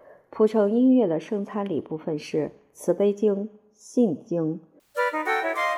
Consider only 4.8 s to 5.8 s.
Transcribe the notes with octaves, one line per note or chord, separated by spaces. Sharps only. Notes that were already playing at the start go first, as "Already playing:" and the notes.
B4 D5 F6
D#4
F#4 A4 G5
E4 C#5
D#5 F5 C6 D6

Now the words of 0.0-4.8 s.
谱成音乐的圣餐礼部分是慈悲经、信经、